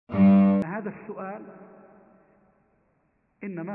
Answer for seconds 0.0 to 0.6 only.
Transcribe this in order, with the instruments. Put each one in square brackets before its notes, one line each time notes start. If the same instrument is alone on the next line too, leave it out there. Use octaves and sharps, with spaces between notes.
[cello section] G2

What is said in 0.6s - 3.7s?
هذا السؤال إنما